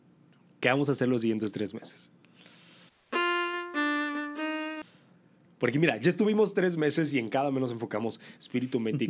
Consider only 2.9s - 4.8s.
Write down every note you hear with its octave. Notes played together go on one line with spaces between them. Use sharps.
F4
D4
D#4